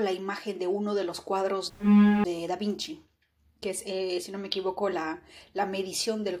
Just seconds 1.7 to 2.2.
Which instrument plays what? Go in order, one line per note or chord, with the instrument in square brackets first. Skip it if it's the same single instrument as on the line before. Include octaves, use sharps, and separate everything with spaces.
[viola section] G#3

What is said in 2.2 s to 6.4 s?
de Da Vinci, que es, eh, si no me equivoco, la, medición del